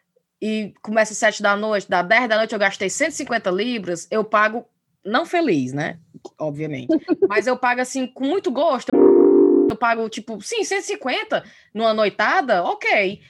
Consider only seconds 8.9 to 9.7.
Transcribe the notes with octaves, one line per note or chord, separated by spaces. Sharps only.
C4 D4 F4 G4 A4 A#4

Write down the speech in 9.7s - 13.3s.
Eu pago, tipo, sim, 150 numa noitada, ok.